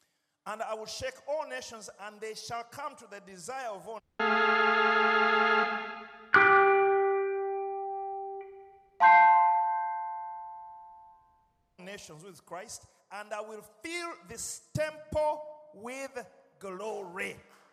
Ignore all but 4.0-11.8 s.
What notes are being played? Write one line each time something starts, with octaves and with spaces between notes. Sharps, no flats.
A3 G#4 F5
G4 D6 F#6
F5 A5 C6 G6 C7